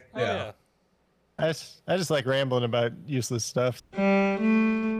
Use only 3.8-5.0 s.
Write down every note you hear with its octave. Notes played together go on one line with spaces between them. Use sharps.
G3
A3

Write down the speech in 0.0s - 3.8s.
Yeah. Oh, yeah. I just I just like rambling about useless stuff.